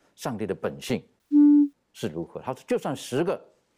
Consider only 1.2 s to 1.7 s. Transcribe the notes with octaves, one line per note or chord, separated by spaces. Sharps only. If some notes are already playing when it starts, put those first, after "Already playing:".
D4